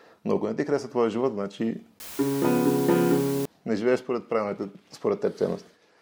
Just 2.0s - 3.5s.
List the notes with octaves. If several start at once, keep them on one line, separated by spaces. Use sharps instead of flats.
C#3
F3 B3
C#3
F3 B3
C#3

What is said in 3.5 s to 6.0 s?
не живееш според правилните, според теб ценности.